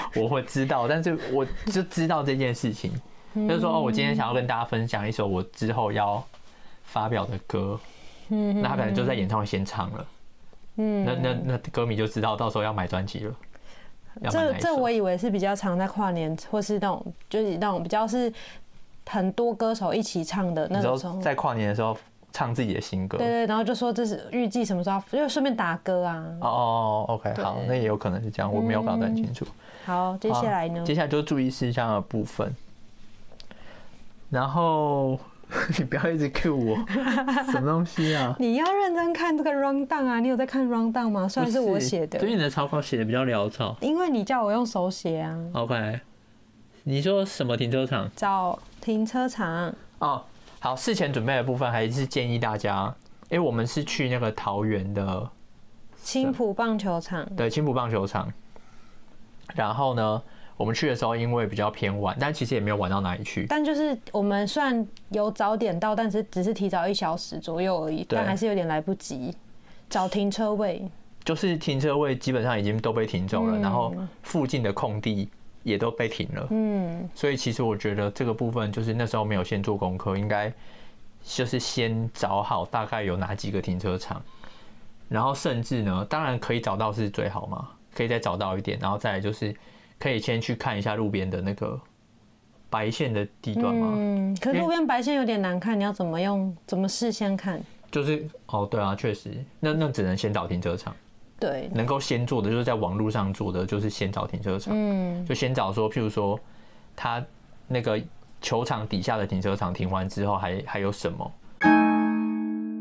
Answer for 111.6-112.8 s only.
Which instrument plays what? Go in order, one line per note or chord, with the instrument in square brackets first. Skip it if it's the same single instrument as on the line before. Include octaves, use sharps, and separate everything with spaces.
[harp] A3 D#4 G#5 G#6 C#7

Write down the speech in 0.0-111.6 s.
我会知道，但是我就知道这件事情，就是说：“哦，我今天想要跟大家分享一首我之后要发表的歌。”嗯，那他可能就在演唱会先唱了。嗯，那那那歌迷就知道到时候要买专辑了。这这我以为是比较常在跨年，或是那种就是那种比较是很多歌手一起唱的那种，在跨年的时候唱自己的新歌。对对，然后就说这是预计什么时候，就顺便打歌啊。哦哦，OK，好，那也有可能是这样，我没有搞得很清楚。好，接下来呢？接下来就是注意事项的部分，然后。你不要一直 cue 我，什么东西啊？你要认真看这个 rundown 啊！你有在看 rundown 吗？虽然是我写的，所以，你的草稿写的比较潦草，因为你叫我用手写啊。OK，你说什么停车场？找停车场哦。好，事前准备的部分还是建议大家，因为我们是去那个桃园的青埔棒球场，对，青埔棒球场。然后呢？我们去的时候，因为比较偏晚，但其实也没有晚到哪里去。但就是我们算有早点到，但是只是提早一小时左右而已，但还是有点来不及找停车位。就是停车位基本上已经都被停走了，嗯、然后附近的空地也都被停了。嗯，所以其实我觉得这个部分就是那时候没有先做功课，应该就是先找好大概有哪几个停车场，然后甚至呢，当然可以找到是最好嘛，可以再找到一点，然后再来就是可以先去看一下路边的那个。白线的地段吗？嗯，可是路边白线有点难看，你要怎么用？怎么事先看？就是哦，对啊，确实，那那只能先找停车场。对，能够先做的就是在网络上做的，就是先找停车场。嗯，就先找说，譬如说，他那个球场底下的停车场停完之后还，还还有什么？